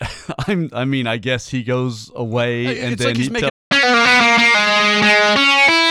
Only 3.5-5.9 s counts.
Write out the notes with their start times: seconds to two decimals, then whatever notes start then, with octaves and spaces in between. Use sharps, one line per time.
3.72 C#4
3.83 B3
3.93 A#3
4.05 B3
4.20 A#3
4.38 A#3
4.54 G#3
5.02 G#3
5.36 C#4
5.69 E4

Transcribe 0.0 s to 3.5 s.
I'm, I mean, I guess he goes away It's and like then he's he making